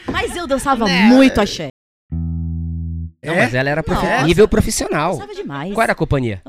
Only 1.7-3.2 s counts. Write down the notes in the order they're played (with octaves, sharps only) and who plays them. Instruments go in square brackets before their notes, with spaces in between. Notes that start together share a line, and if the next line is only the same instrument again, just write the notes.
[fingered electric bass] E2